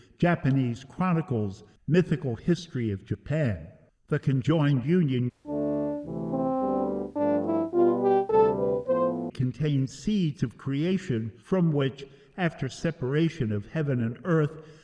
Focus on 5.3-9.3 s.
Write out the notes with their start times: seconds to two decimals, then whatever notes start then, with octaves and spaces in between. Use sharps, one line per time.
5.46 D2 D3 A3 D4
6.03 D2 C3 E3 A3
6.31 C4
6.60 D2 D3 G3 B3
7.16 G2 F3 A3 D4
7.45 E4
7.73 B2 G3 B3 F4
8.02 G4
8.30 D2 C3 G3 A4
8.58 B4
8.86 A2 F3 B3 C5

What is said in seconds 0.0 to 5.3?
Japanese chronicles mythical history of Japan. The conjoined union